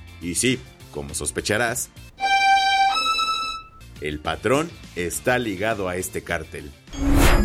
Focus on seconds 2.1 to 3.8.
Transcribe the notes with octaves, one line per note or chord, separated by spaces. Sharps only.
G5
E6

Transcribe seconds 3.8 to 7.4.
el patrón está ligado a este cártel.